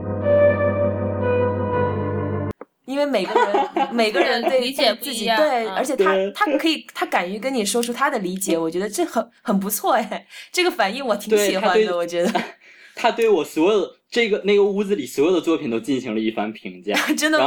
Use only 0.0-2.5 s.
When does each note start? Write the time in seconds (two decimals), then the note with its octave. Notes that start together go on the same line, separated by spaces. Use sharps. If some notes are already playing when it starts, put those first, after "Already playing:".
Already playing: G2 F3 G#3 B3 D#4
0.23 D5
1.21 B4
1.72 G2 D3 G#3 D4 F4 B4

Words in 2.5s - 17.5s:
因为每个人 每个人对理解自己对，而且他他可以他敢于跟你说出他的理解，我觉得这很很不错哎，这个反应我挺喜欢的，我觉得。他对我所有这个那个屋子里所有的作品都进行了一番评价， 真的吗？